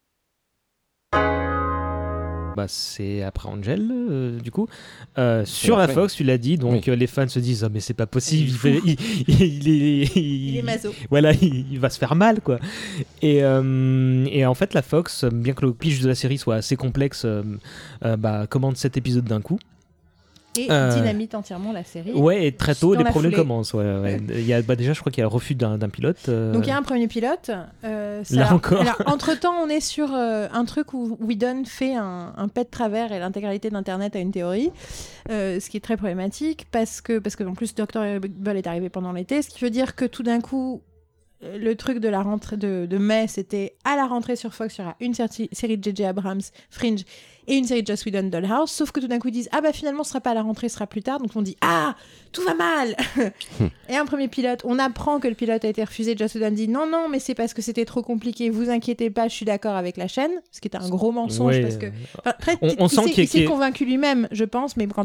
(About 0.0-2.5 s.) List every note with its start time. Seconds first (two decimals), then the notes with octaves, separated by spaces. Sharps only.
1.13 E2 G#3 C#4 G#4 B4 C5 F#5